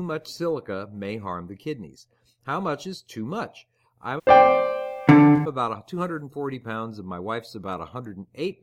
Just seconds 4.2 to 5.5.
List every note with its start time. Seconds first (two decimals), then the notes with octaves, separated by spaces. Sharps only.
4.27 C5 D5 G5
5.09 D3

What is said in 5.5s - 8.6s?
about 240 pounds and my wife's about 108